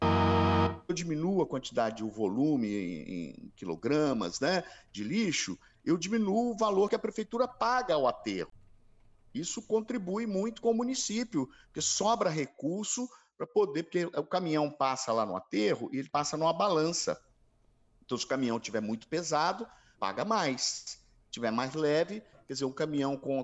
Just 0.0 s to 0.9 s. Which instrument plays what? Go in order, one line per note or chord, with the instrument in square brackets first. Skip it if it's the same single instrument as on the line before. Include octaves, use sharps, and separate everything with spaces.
[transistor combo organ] F#2 E3 A#3 D#5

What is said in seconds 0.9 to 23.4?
eu diminuo a quantidade, o volume em, em quilogramas né, de lixo, eu diminuo o valor que a prefeitura paga ao aterro. Isso contribui muito com o município, porque sobra recurso para poder, porque o caminhão passa lá no aterro e ele passa numa balança. Então, se o caminhão tiver muito pesado, paga mais tiver mais leve, quer dizer, um caminhão com uma